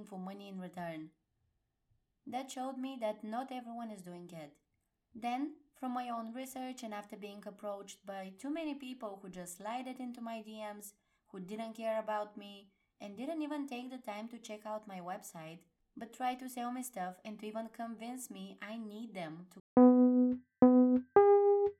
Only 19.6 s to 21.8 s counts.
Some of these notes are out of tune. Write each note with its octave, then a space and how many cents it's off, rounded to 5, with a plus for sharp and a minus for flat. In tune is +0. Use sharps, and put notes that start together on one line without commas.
B3 +20
B3 +30
G#4 -45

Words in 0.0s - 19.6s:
for money in return. That showed me that not everyone is doing it. Then, from my own research and after being approached by too many people who just slided into my DMs, who didn't care about me, and didn't even take the time to check out my website, but tried to sell me stuff and to even convince me I need them to